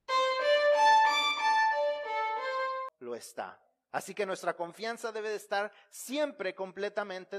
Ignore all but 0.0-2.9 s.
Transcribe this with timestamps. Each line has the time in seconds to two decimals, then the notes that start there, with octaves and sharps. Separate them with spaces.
0.09 C5
0.42 D5
0.74 A5
1.07 D6
1.39 A5
1.73 D5
2.05 A4
2.39 C5